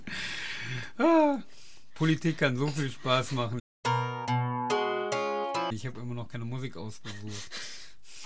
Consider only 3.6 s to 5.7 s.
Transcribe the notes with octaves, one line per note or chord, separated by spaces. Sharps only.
B2 A#4
B2
G#3 F#4
C#4 F4
F3 E4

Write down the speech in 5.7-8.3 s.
Ich habe immer noch keine Musik ausgesucht.